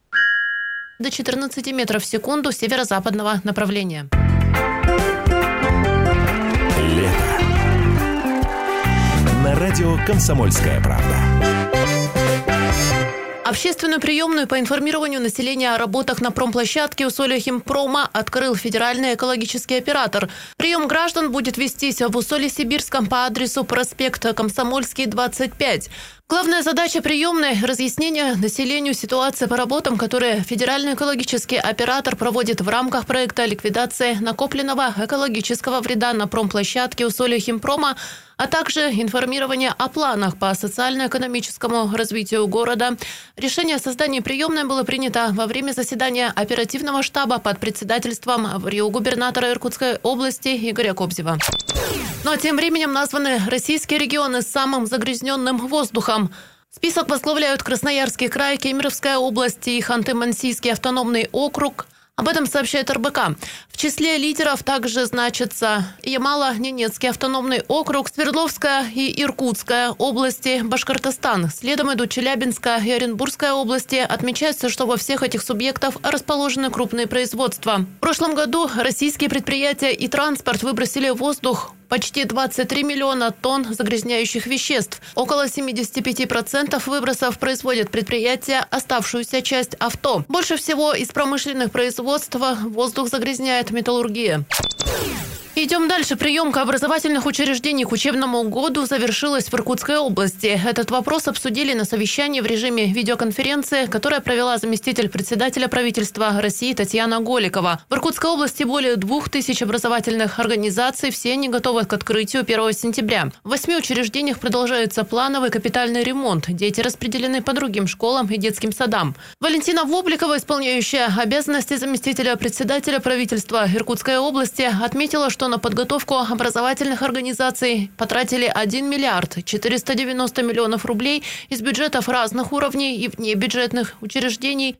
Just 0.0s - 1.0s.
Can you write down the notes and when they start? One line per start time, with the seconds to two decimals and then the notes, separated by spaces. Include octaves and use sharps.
0.13 F6 G6 G#6 A#6 F#7